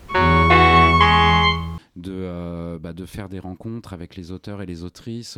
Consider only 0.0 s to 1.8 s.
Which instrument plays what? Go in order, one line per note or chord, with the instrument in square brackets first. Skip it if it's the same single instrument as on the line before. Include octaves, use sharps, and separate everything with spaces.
[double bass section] E2 [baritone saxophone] F#3 [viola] C#6
[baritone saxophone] E3 [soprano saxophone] F#4
[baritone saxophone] G#3 [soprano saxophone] C6